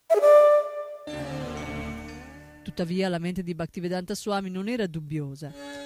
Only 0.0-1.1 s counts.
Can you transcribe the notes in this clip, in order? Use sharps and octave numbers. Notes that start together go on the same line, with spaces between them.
E5
G#4
D5